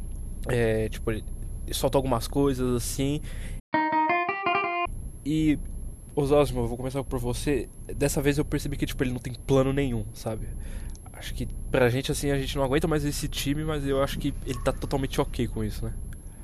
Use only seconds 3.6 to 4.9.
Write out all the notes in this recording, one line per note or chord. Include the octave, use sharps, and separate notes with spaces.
D#4
D#4
F4
G4
F4
G4
F4